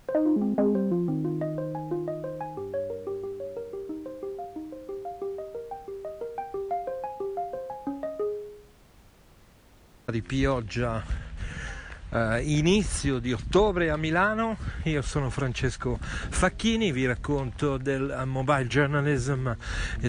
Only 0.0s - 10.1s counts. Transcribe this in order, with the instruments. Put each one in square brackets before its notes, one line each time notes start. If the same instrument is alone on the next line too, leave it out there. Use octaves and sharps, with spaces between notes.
[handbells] C5
[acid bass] D#4
[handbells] F4
[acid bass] G#3
[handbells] C4
[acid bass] G#3 [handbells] C4
[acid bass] G3 [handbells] C5
[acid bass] F3 [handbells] F4
[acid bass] D#3 [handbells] C4
[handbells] F4
D#5
C5
G#5
F4
D#5
C5
G#5
[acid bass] G2 [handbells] G4
[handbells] C#5
A#4
G4
G4
C#5
A#4
G4
[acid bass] G#2 [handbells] D#4
[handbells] C5
G4
F5
D#4
C5
G4
F5
[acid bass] A#2 [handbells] G4
[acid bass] G2 [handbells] D#5
[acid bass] C3 [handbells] A#4
[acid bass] C#3 [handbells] G5
[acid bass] C3 [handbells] G4
[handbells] D#5
A#4
G5
G4
F5
C5
G#5
[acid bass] G#2 [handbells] G4
[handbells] F5
C5
G#5
C#4
D#5
G#4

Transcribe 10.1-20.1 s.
di pioggia, eh, inizio di ottobre a Milano, io sono Francesco Facchini, vi racconto del mobile journalism e